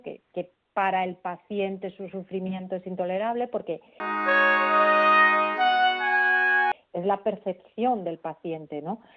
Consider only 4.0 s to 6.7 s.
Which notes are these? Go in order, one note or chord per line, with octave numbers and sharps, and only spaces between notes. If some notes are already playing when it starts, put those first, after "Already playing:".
Already playing: G#3 D#4 F#4
C#5
D#5
B3 F#4 F#5
G#5